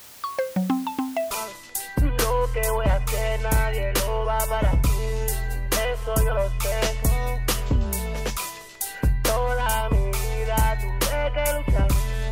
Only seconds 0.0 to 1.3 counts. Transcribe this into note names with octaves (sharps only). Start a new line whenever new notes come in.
C#6
C5
F#3
C4
A5
C4
E5